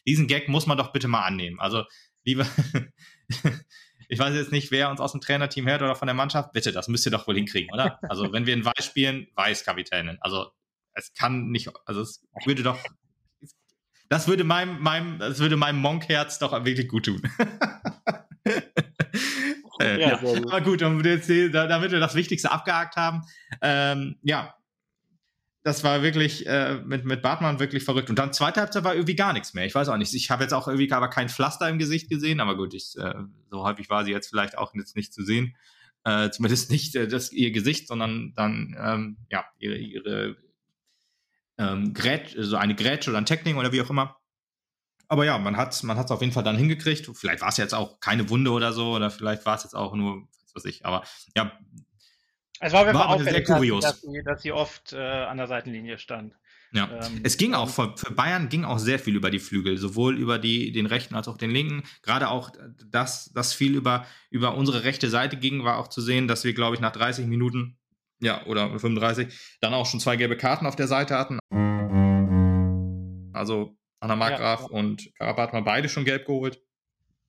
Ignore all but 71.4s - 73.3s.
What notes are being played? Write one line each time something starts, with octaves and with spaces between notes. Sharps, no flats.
G#2
G2
F#2